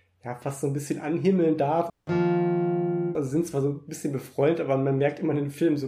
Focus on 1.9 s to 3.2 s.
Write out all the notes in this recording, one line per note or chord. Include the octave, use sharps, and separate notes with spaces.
D#3 F3 A#3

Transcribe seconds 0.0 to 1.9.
ja fast so ein bisschen anhimmeln darf.